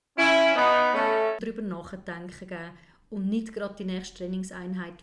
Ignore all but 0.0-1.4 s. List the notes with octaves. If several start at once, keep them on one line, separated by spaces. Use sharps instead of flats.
C#4 E4
B3 D#4
A3 C#4